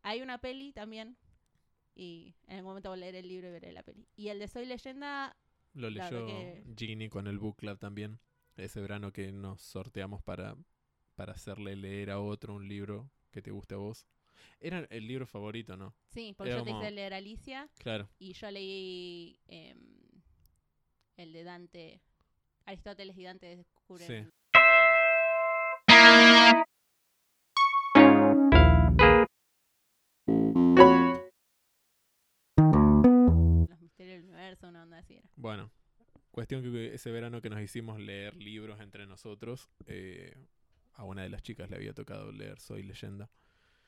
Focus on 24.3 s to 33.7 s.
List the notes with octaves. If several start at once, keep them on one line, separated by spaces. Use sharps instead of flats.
C5 E5
A#3 D#4 E4
C#6
G#2 C#4 D#4 F4 C#5
A#1 D#2 E4 F5
A#3 G#4 B4
A1
F2
F#4 C#5 B5
D#3
D2
B3
E2